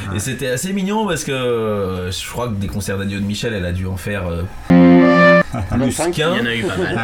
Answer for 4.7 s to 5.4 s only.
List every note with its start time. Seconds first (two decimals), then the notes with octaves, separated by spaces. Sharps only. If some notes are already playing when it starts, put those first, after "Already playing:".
Already playing: F3 C4
5.02 D5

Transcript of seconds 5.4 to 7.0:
plus 25. qu'un. Il y en a eu pas mal.